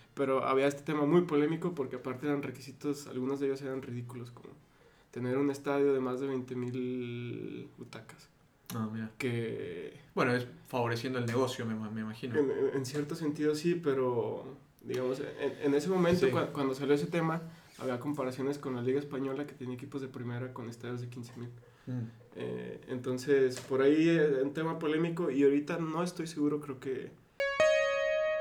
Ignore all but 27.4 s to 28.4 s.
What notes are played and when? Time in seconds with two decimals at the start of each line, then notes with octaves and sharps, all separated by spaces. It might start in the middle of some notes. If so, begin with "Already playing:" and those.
Already playing: C#5
27.60 D#5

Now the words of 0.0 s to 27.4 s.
pero había este tema muy polémico porque aparte eran requisitos, algunos de ellos eran ridículos, como tener un estadio de más de 20.000 butacas. Ah, mira. Que Bueno, es favoreciendo el negocio, me, me imagino. en, en cierto sentido sí, pero digamos, en, en ese momento Sí. cuando salió ese tema, había comparaciones con la Liga Española que tiene equipos de primera con estadios de 15.000. Mm. Eh, entonces, por ahí eh, un tema polémico y ahorita no estoy seguro, creo que